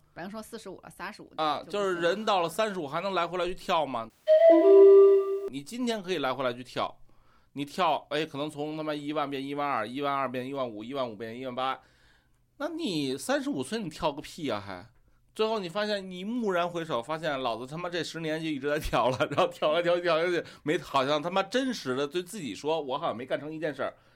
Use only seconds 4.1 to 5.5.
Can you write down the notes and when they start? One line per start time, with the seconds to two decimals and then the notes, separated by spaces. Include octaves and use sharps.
4.27 D#5
4.39 E5
4.51 E4
4.62 G4